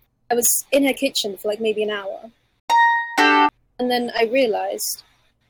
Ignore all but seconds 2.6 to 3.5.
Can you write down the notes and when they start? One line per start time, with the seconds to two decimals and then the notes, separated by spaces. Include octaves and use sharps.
2.70 A#5
3.18 D4 F#4 G4 A4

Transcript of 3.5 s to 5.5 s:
and then I realized,